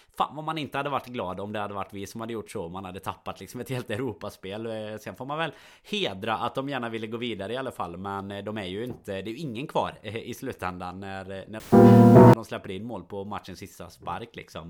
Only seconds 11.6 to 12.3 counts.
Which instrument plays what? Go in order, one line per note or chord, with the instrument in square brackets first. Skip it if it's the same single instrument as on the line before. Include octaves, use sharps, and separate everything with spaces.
[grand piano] A#2 G3 B3
B2 F#3 B3 E4